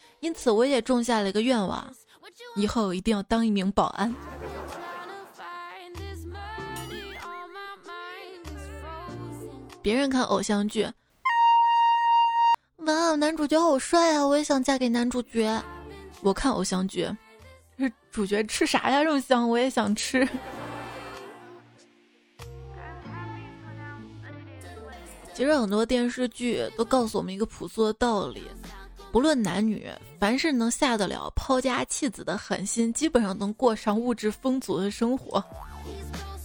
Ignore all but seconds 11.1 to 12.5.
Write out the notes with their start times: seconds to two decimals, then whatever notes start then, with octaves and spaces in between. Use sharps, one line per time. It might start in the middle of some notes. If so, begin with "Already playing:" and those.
11.25 C6
11.29 A#5